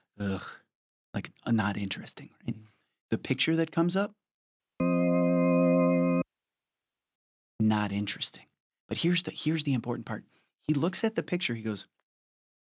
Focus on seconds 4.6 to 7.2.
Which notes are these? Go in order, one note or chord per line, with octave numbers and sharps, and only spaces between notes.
F3 C4 C5 D#5